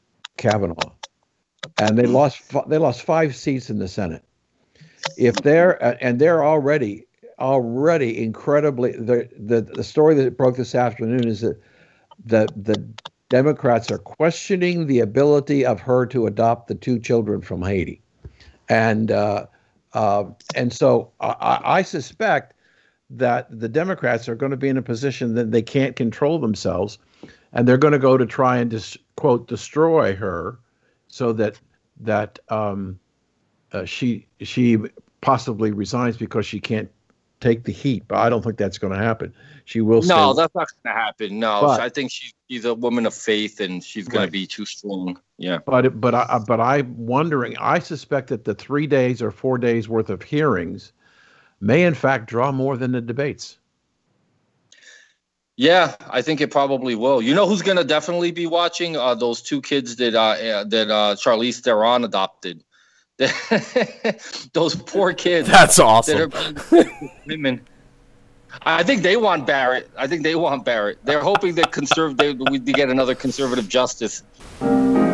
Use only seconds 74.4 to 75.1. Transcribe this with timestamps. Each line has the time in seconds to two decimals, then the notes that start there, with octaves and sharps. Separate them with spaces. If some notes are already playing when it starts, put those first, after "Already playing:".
74.61 C3 G3 A#3
74.95 F3 G#3 D#4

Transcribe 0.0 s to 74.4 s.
Kavanaugh, and they lost they lost five seats in the Senate. If they're and they're already already incredibly the the the story that broke this afternoon is that the the Democrats are questioning the ability of her to adopt the two children from Haiti, and uh, uh, and so I, I suspect that the Democrats are going to be in a position that they can't control themselves, and they're going to go to try and dis, quote destroy her, so that that um, uh, she she possibly resigns because she can't take the heat. But I don't think that's going to happen. She will. No, that's not going to happen. No, But- I think she's she's a woman of faith, and she's going Right. to be too strong. Yeah. But but I but I'm wondering. I suspect that the three days or four days worth of hearings may in fact draw more than the debates. Yeah, I think it probably will. You know who's going to definitely be watching? Uh, those two kids that uh, uh, that uh, Charlize Theron adopted. those poor kids. That's awesome. That women. I think they want Barrett. I think they want Barrett. They're hoping that conservative we get another conservative justice